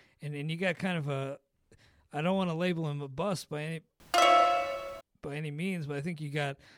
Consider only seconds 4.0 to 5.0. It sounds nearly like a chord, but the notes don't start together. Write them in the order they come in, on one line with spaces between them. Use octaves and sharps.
F4 E5 C#5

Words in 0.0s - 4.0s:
and and you got kind of a I don't want to label him a bust by any